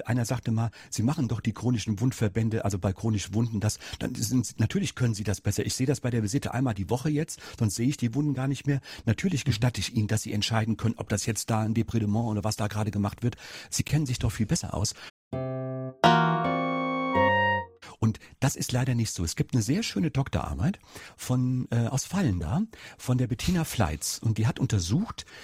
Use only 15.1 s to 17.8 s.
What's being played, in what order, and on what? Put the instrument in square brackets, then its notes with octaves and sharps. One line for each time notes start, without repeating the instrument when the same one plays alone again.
[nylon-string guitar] C3
[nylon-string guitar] E3 [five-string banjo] A#3 F4 F#4
[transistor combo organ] C4 C#6 [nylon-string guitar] D5
[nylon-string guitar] G2 C5 C#5 [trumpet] A#5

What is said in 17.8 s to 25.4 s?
Und das ist leider nicht so. Es gibt eine sehr schöne Doktorarbeit von äh, aus Fallen da, von der Bettina Fleitz und die hat untersucht,